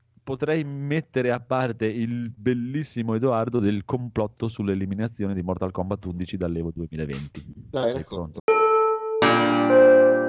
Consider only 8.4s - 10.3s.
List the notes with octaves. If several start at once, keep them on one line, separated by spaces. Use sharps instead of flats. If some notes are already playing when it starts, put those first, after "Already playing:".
A4
A#2 G3 D4
C5